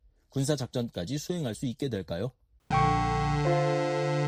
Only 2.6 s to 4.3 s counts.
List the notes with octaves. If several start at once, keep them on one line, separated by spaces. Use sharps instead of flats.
A#1 D3 G5 C#6
F4 C5